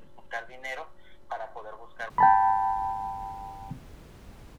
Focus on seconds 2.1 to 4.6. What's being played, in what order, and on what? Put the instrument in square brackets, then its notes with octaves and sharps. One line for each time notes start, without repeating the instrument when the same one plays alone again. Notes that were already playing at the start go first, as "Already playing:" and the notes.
[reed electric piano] G5 A5 B5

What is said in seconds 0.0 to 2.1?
es buscar dinero para poder buscar